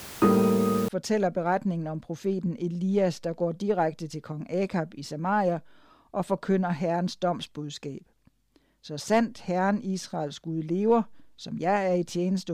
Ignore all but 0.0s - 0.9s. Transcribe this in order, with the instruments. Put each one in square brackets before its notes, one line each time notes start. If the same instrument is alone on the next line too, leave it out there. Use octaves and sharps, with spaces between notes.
[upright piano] A2 G3 A#3 D#6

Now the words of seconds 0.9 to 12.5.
fortæller beretningen om profeten Elias, der går direkte til kong Akab i Samaria og forkynder Herrens domsbudskab. Så sandt Herren Israels Gud lever, som jeg er i tjeneste